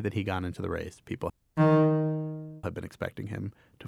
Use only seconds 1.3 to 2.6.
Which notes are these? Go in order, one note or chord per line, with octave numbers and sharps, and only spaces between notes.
D#3